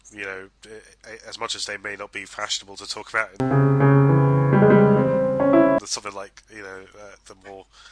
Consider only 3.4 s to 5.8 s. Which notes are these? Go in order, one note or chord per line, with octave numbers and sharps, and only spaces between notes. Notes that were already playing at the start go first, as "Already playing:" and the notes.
Already playing: C3
C#3
C#3
E3
G3
G#3
G3
C4
C#4
E4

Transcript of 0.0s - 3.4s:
You know, eh, as much as they may not be fashionable to talk about in